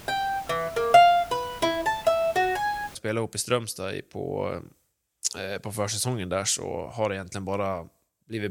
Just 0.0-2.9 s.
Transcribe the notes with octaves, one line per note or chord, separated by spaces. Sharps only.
G5
E3
A#3
F5
B4
E4
A5
E5
F#4
G#5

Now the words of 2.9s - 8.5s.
spela ihop i Strömstad på, eh, på försäsongen där så har det egentligen bara blivit